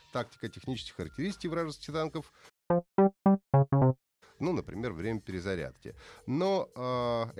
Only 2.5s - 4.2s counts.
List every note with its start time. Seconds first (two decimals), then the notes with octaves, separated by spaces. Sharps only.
2.70 F3
2.98 G3
3.26 G3
3.54 C#3
3.72 C#3
3.82 C3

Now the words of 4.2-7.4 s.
ну, например, время перезарядки. Но э,